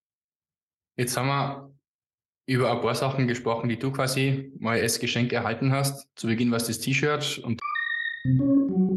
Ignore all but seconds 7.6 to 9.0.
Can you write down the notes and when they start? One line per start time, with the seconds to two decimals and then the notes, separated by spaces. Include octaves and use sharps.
7.61 D6
7.75 A#6
8.25 C3
8.39 C#4
8.69 F#3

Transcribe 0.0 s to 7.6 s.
Jetzt haben wir über ein paar Sachen gesprochen, die du quasi mal als Geschenk erhalten hast. Zu Beginn war es das T-Shirt und